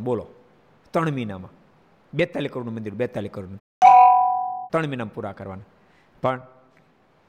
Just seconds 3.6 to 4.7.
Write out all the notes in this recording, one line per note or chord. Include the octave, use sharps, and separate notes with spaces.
F#5 G5 B5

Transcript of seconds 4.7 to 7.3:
ત્રણ મહિનામાં પૂરા કરવાના. પણ